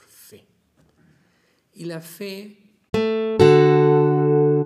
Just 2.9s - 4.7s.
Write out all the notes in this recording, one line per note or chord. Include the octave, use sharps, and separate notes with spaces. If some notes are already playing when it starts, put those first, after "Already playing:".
A3
D3 F#4 A4